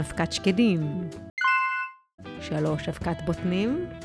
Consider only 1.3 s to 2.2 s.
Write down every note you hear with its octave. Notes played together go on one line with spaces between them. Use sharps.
C6 F#6 C7 E7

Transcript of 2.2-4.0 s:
3. אבקת בוטנים